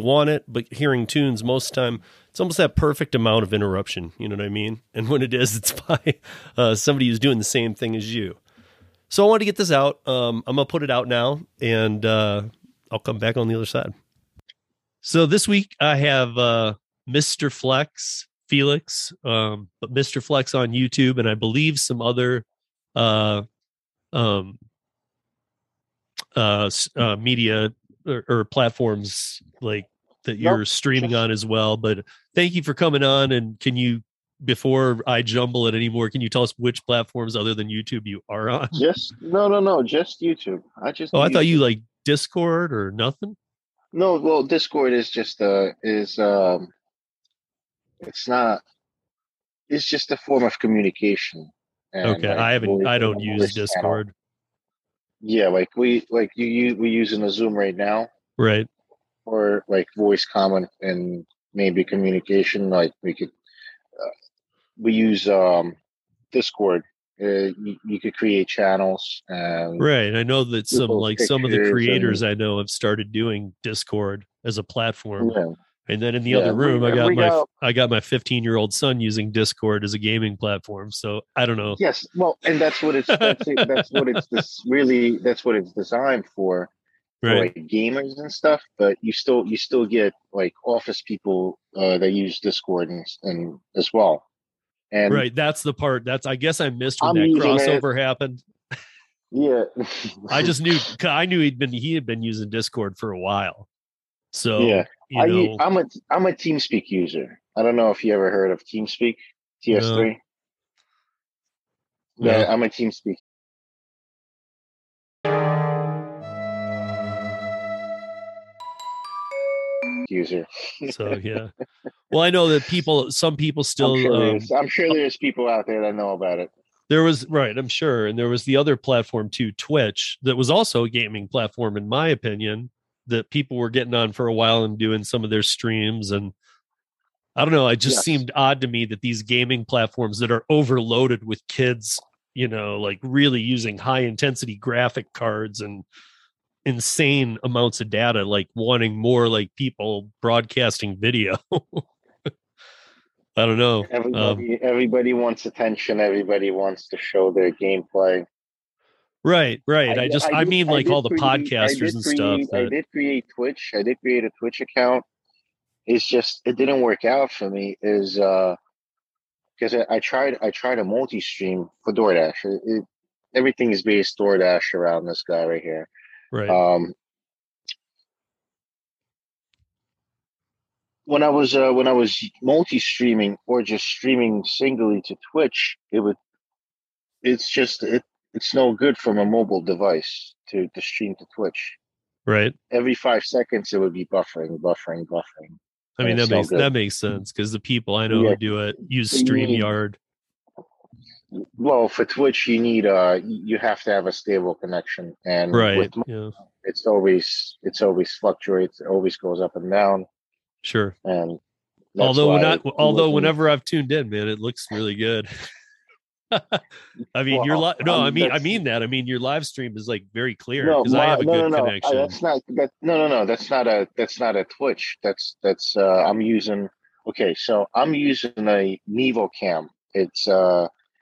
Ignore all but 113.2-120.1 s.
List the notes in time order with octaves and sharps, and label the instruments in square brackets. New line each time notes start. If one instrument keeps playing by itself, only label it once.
[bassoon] D3 [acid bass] D#3 [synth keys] G#4 D5
[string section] G#2 [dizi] E5
[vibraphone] B5
B5
D6
C#5
B3